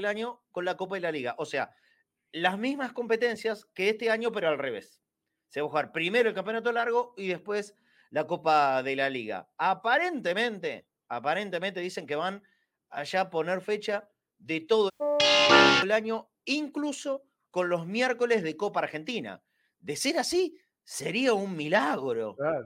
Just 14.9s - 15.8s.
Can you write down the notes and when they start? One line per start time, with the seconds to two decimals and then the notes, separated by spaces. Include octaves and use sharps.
15.00 D4
15.21 F4 G#4
15.50 C#2 C4 C#4 D6 F6 A6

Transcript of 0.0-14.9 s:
del año con la Copa de la Liga. O sea, las mismas competencias que este año, pero al revés. Se va a jugar primero el campeonato largo y después la Copa de la Liga. Aparentemente, aparentemente dicen que van allá a poner fecha de todo